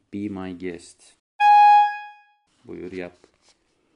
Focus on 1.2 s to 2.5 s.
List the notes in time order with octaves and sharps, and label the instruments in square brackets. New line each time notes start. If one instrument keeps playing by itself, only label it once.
[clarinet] G#5